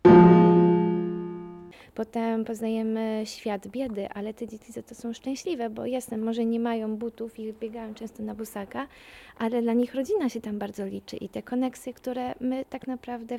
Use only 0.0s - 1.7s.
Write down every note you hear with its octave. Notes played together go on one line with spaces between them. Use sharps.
F3 G#3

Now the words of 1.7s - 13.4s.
Potem poznajemy świat biedy, ale te dzieci za to są szczęśliwe, bo jasne, może nie mają butów i biegają często na busaka, ale dla nich rodzina się tam bardzo liczy i te koneksje, które my tak naprawdę